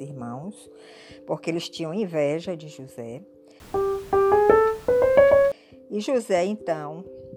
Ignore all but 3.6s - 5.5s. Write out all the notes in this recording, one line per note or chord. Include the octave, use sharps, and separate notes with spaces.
G4
G4
G#4
A4
B4
C5
C#5
C#5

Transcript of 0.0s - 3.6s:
irmãos, porque eles tinham inveja de José.